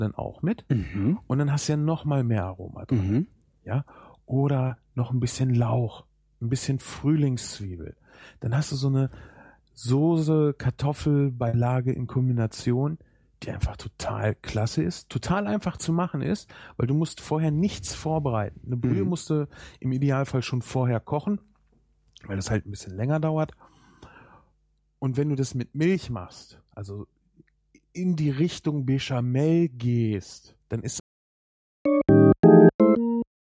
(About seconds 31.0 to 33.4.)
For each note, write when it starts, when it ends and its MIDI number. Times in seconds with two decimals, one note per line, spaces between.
31.85 32.01 62
31.85 32.01 73
32.09 32.32 45
32.09 32.32 51
32.09 32.32 55
32.09 32.32 61
32.09 32.32 63
32.09 32.32 67
32.43 32.69 52
32.43 32.69 53
32.43 32.69 57
32.43 32.69 63
32.43 32.69 67
32.43 32.69 68
32.80 32.95 56
32.80 32.95 57
32.80 32.95 64
32.80 32.95 72
32.96 33.22 58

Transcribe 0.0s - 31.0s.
dann auch mit. Mhm. Und dann hast du ja nochmal mehr Aroma drin. Mhm. Ja. Oder noch ein bisschen Lauch, ein bisschen Frühlingszwiebel. Dann hast du so eine Soße, Kartoffelbeilage in Kombination, die einfach total klasse ist, total einfach zu machen ist, weil du musst vorher nichts vorbereiten. Eine Brühe Mhm. musst du im Idealfall schon vorher kochen, weil das halt ein bisschen länger dauert. Und wenn du das mit Milch machst, also in die Richtung Bechamel gehst, dann ist